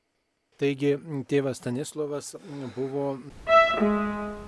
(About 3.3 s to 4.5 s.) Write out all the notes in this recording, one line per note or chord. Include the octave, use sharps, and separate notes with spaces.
E5
G#3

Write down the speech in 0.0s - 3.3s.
Taigi tėvas Stanislovas buvo